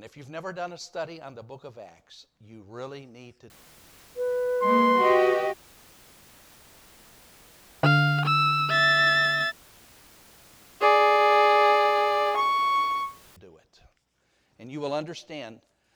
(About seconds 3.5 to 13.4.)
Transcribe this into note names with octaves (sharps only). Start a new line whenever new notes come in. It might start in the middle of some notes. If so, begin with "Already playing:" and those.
B4
G#3 A#3 C6
F#4 G4 D#5
D3 F5
E6
E5 A6
G#4 D5
C#6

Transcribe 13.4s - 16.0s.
do it. And you will understand